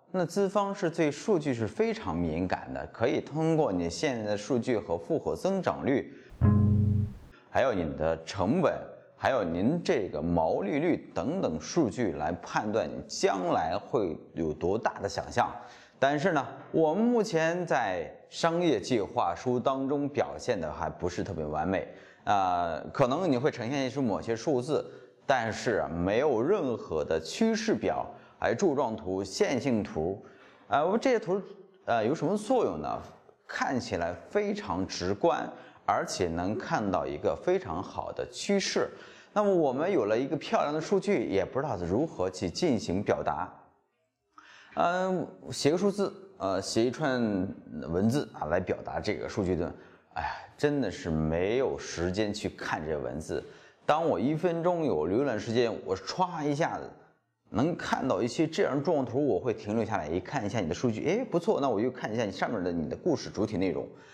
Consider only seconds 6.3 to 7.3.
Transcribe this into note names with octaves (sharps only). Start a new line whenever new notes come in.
B1 G2 G#3